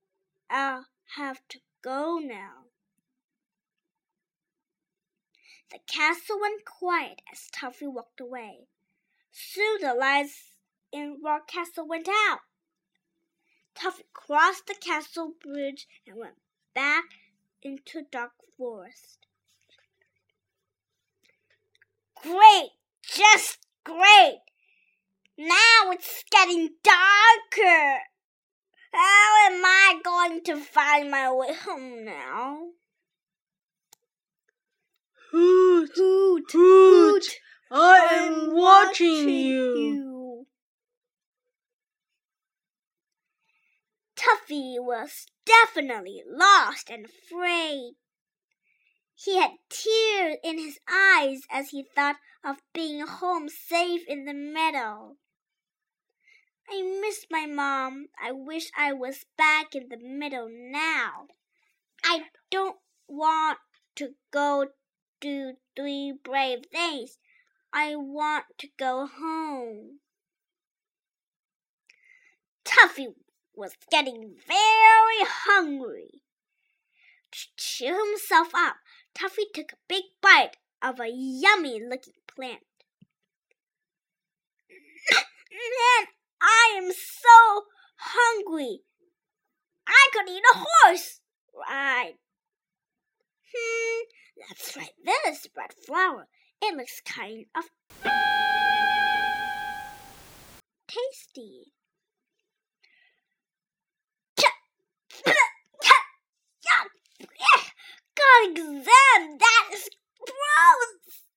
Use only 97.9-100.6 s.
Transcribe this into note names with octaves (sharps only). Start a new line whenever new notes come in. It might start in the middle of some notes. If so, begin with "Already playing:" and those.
G5 G#5